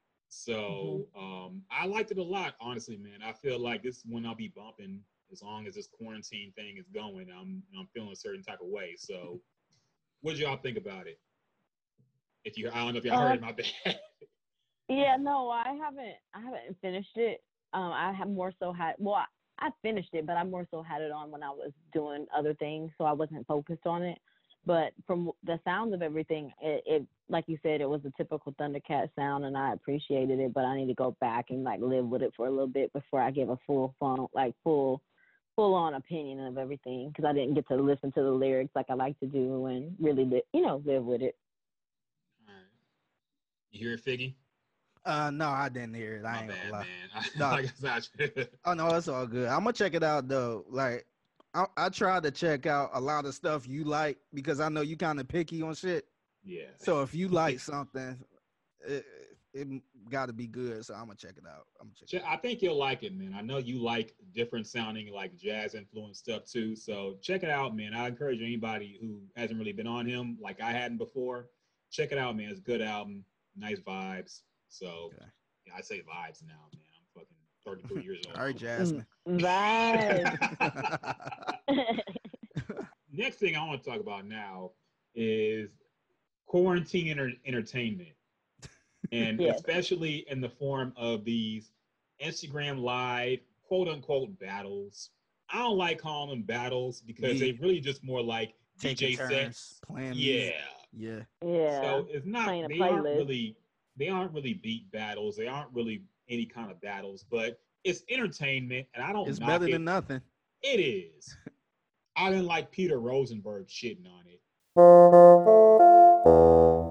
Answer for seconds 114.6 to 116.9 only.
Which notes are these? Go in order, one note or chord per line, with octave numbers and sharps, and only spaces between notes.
F3
F3
A3
F4
E2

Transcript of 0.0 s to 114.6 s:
So mm-hmm. um, I liked it a lot, honestly, man. I feel like this one I'll be bumping as long as this quarantine thing is going. I'm I'm feeling a certain type of way. So, what did y'all think about it? If you, I don't know if y'all heard my bad. yeah, no, I haven't. I haven't finished it. Um, I have more so had. Well, I finished it, but I more so had it on when I was doing other things, so I wasn't focused on it. But from the sound of everything, it, it like you said, it was a typical Thundercat sound, and I appreciated it. But I need to go back and like live with it for a little bit before I give a full fun, like full, full on opinion of everything because I didn't get to listen to the lyrics like I like to do and really, li- you know, live with it. All right. You hear it, Figgy? Uh, no, I didn't hear it. I My ain't bad, gonna lie. No. oh no, it's all good. I'm gonna check it out though. Like, I, I tried to check out a lot of stuff you like because I know you kind of picky on shit. Yeah. So if you like something, it, it got to be good. So I'm gonna check it out. I'm check. Che- I think you'll like it, man. I know you like different sounding, like jazz influenced stuff too. So check it out, man. I encourage anybody who hasn't really been on him, like I hadn't before, check it out, man. It's a good album, nice vibes. So Okay. yeah, I say vibes now, man. I'm fucking 33 years old. All right, Jasmine. Mm, vibes. Next thing I want to talk about now is quarantine enter- entertainment, and Yes. especially in the form of these Instagram live quote unquote battles. I don't like calling them battles because they Yeah. really just more like Taking DJ turns sets. playing. music. Yeah. Yeah. yeah. So it's not Playing they aren't really they aren't really beat battles. They aren't really any kind of battles, but it's entertainment, and I don't. It's knock better it. than nothing. It is. I didn't like Peter Rosenberg shitting on it